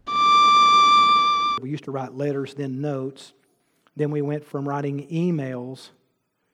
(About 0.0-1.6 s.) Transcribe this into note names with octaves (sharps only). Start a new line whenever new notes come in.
D6